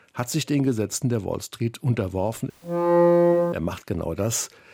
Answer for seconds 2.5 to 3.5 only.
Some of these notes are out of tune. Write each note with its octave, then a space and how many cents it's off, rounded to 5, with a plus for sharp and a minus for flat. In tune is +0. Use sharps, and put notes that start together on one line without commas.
F3 -20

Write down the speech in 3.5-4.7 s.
Er macht genau das,